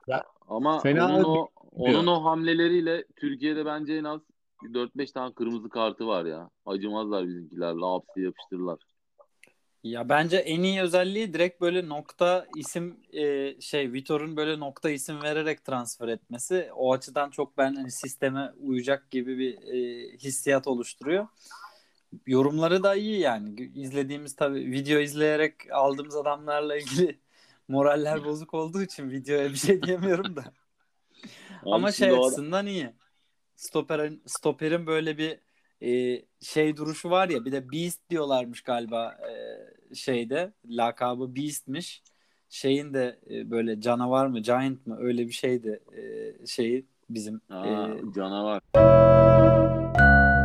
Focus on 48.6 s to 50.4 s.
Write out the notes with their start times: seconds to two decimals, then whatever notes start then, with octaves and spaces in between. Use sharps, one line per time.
48.75 F1 E4 C#5
49.95 C#2 F5 F#6